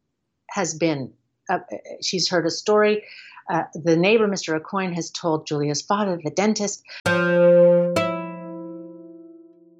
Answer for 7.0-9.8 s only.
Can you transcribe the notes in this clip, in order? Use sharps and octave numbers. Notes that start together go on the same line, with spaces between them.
F3
E4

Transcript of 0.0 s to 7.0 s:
has been uh, she's heard a story uh, the neighbor, Mr. Aucoin, has told Julia's father, the dentist,